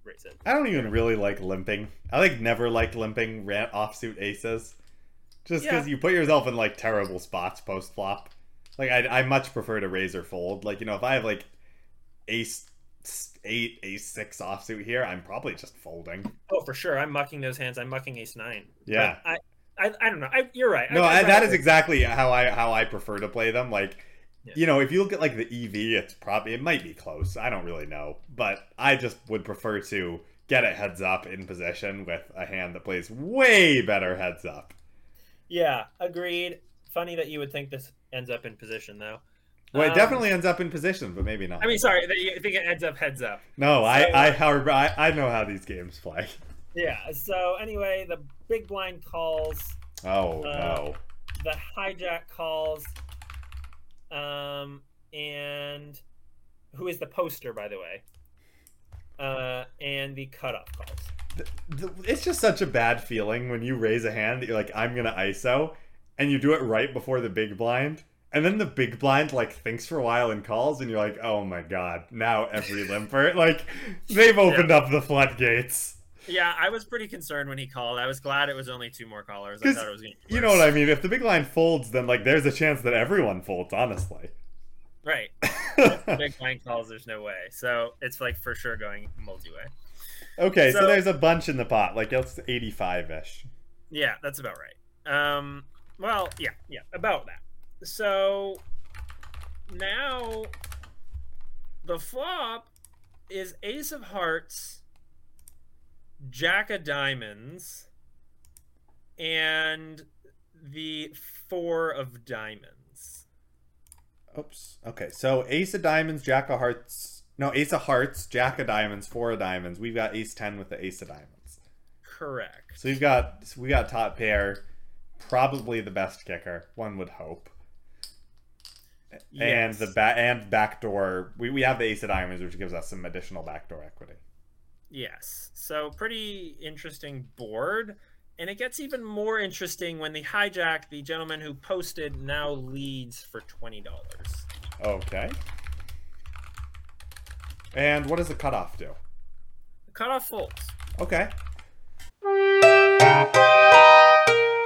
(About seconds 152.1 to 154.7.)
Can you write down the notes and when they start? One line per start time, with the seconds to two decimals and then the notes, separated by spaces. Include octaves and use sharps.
152.25 G4
152.62 E5
153.00 C#3 D#4 G5
153.34 G4 C5 D#5 G5
153.72 B4 A#5
154.27 A#4